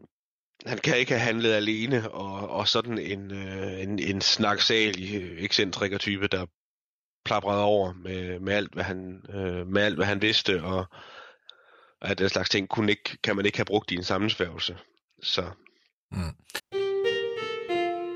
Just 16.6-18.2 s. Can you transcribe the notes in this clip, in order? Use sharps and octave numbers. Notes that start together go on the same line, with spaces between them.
G4
A#4
A4
F4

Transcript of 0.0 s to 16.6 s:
han kan ikke have handlet alene, og, og sådan en, øh, en, en snaksalig ekscentriker-type, der plaprede over med, med, alt, hvad han, øh, med alt, hvad han vidste, og at den slags ting kunne ikke, kan man ikke have brugt i en sammensværgelse. Så mm.